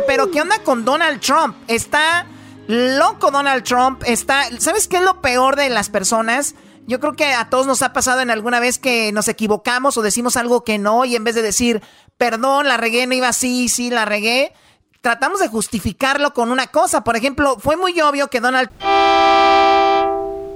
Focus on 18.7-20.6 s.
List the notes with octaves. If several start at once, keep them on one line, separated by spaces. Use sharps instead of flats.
E4 G4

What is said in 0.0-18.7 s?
pero ¿qué onda con Donald Trump? Está loco Donald Trump. Está, ¿sabes qué es lo peor de las personas? Yo creo que a todos nos ha pasado en alguna vez que nos equivocamos o decimos algo que no y en vez de decir, perdón, la regué, no iba así, sí, la regué, tratamos de justificarlo con una cosa. Por ejemplo, fue muy obvio que Donald